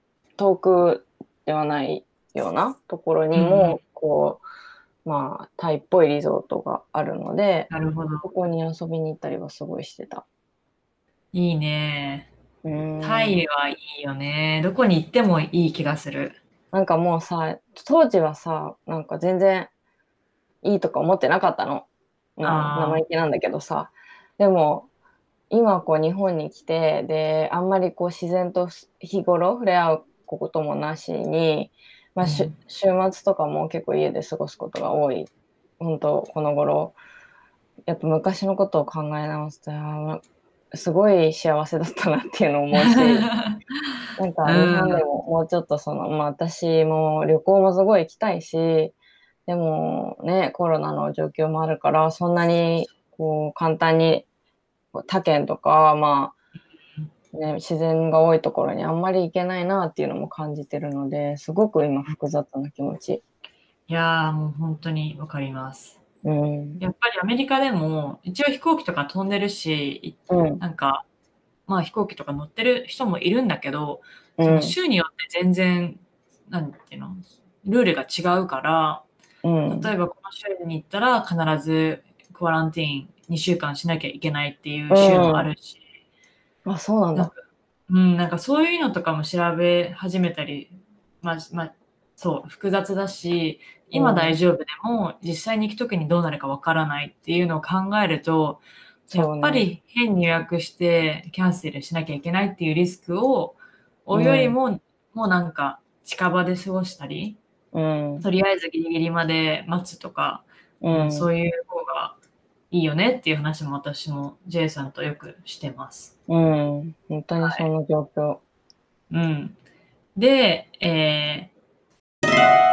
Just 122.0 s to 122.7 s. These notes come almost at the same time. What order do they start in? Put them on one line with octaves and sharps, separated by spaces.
D#5 E5 C6 F#5